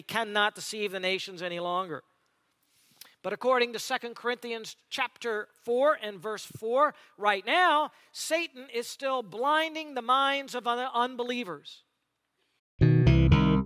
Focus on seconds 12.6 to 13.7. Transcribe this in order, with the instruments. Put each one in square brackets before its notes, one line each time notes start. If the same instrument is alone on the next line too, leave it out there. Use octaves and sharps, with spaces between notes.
[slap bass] B2 D#3
C2 E3
C2 D#3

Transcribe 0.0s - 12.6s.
cannot deceive the nations any longer. But according to 2 Corinthians chapter 4 and verse 4, right now, Satan is still blinding the minds of unbelievers.